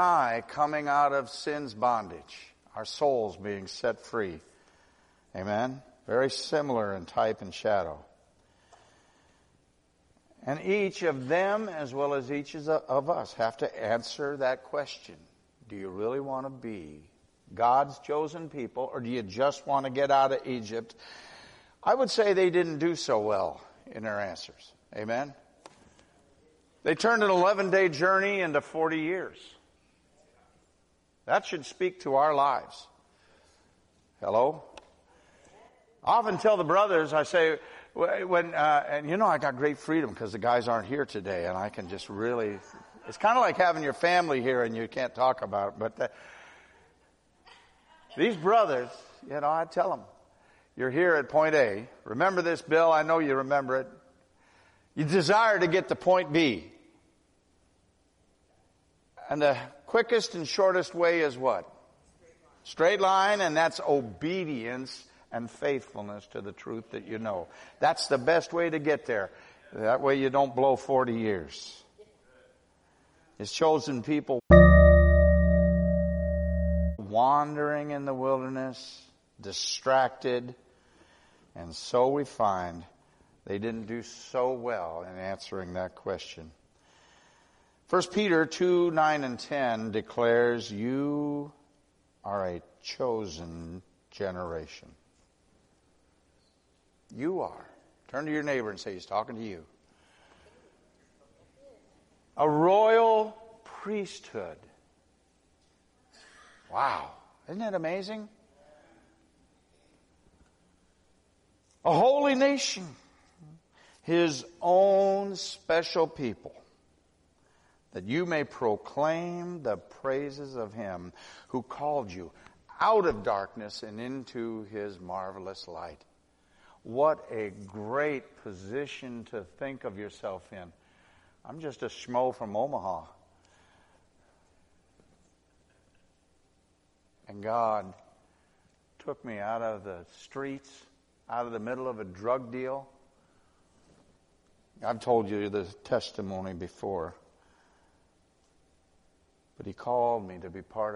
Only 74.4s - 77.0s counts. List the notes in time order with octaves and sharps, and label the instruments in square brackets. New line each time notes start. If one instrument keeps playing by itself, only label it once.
[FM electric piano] D2 F3 D5 D#5 A#6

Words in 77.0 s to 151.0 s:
wandering in the wilderness, distracted, and so we find they didn't do so well in answering that question. 1 Peter 2, 9 and 10 declares, you are a chosen generation. You are. Turn to your neighbor and say, he's talking to you. A royal priesthood. Wow. Isn't that amazing? A holy nation. His own special people. That you may proclaim the praises of him who called you out of darkness and into his marvelous light. What a great position to think of yourself in. I'm just a schmo from Omaha. And God took me out of the streets, out of the middle of a drug deal. I've told you the testimony before. But He called me to be part